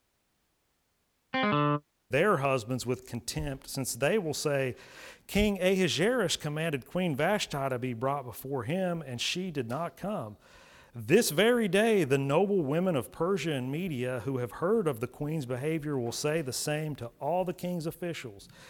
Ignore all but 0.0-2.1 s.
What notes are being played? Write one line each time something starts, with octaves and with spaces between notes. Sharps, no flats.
C4
G#3
D3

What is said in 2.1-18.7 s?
their husbands with contempt, since they will say, King Ahasuerus commanded Queen Vashti to be brought before him, and she did not come. This very day, the noble women of Persia and Media who have heard of the queen's behavior will say the same to all the king's officials,